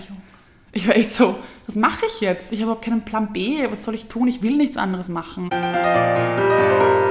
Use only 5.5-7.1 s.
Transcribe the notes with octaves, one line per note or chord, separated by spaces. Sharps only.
F3 G5
G5
F3 F5
D#5
A#2 D5
A#2
G3
D#5
G2 D5
C5
G3 A#4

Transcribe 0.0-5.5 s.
So. Ich war echt so, was mache ich jetzt? Ich habe überhaupt keinen Plan B. Was soll ich tun? Ich will nichts anderes machen.